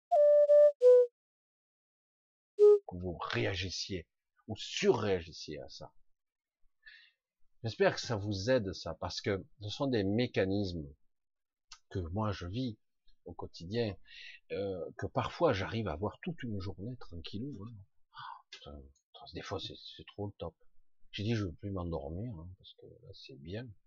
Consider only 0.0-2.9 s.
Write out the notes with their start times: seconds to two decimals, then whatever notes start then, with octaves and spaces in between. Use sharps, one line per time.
0.12 F5
0.16 D5
0.48 D5
0.82 B4
2.59 G#4